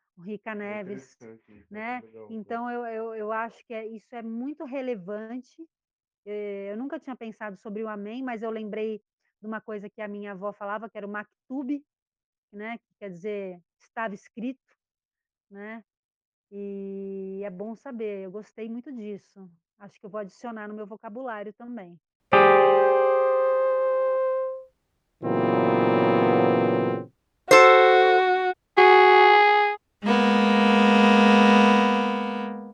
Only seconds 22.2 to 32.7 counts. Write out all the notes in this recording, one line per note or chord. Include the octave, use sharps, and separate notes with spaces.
G4 G#4 C5 D5
A#2 C#3 E3 F#3 B3 C4
F#4 A4 C5
F#4 G#4
G#3 A#3 B3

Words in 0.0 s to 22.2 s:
o Rica Neves, né? Então eu, eu, eu acho que é, isso é muito relevante. Eh, eu nunca tinha pensado sobre o amém, mas eu lembrei de uma coisa que a minha avó falava, que era o maktub, né, que quer dizer estava escrito, né? E é bom saber, eu gostei muito disso. Acho que eu vou adicionar no meu vocabulário também.